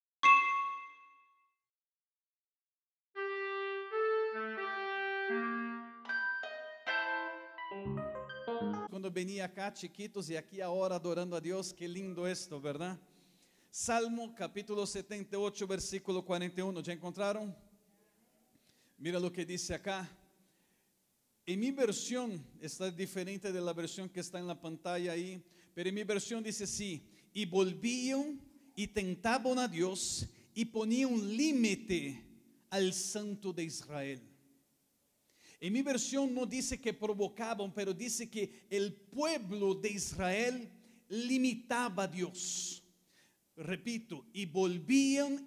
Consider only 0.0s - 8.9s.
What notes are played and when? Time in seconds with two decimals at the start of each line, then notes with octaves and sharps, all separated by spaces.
0.23 C#6 C7 E7
3.16 G4
3.91 A4
4.34 A3
4.57 G4
5.29 A#3
6.05 B5 G6
6.43 D#5
6.87 E4 C5 A5 G6
7.58 B5
7.71 G3
7.85 C#2
7.97 D#5
8.15 C5
8.29 G6
8.48 A#3
8.61 G#2
8.73 G#4